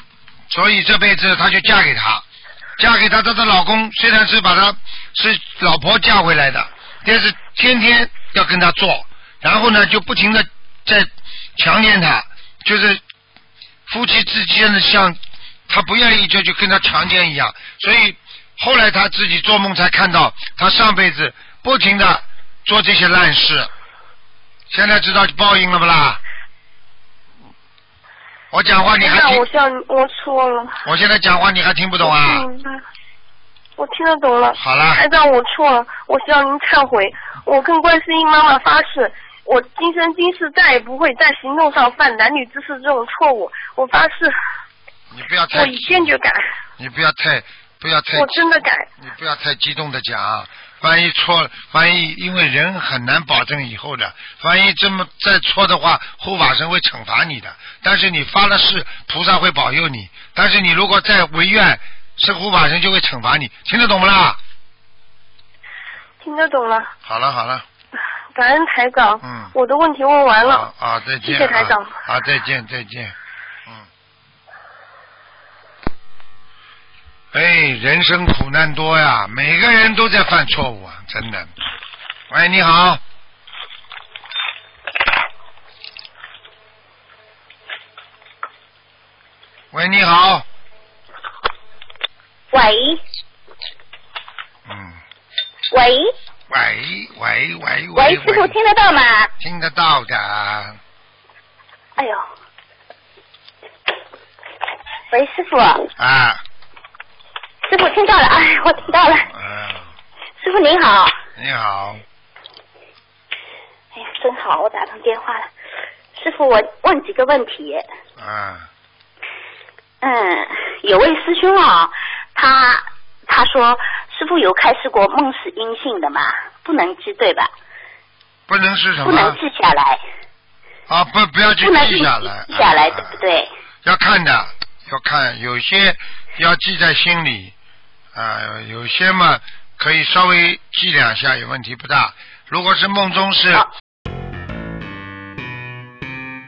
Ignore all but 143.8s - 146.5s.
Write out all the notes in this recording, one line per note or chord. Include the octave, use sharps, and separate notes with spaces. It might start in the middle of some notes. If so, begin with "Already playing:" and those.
F1
F2
A1
G2
B2
C3